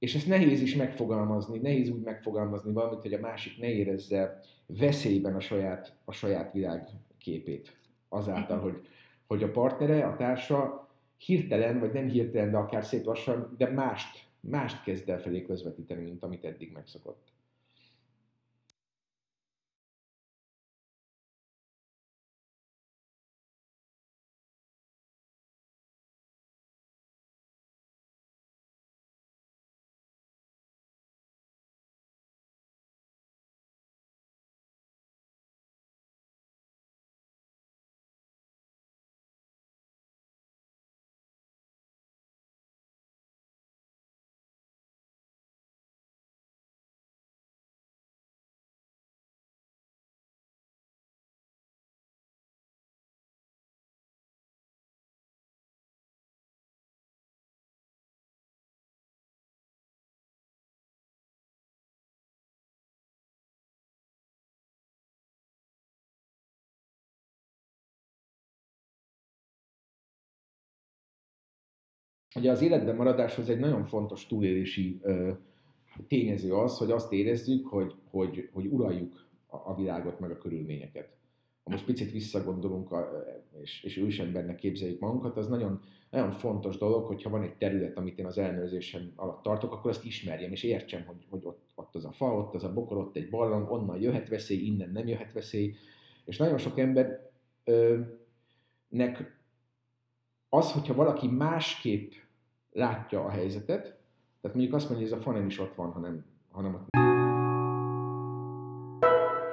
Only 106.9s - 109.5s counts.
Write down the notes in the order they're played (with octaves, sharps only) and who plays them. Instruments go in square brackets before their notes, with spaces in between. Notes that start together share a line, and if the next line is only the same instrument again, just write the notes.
[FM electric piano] B2 [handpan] D4 F#4 [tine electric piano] G#5 A5 D#6
[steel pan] B4 E5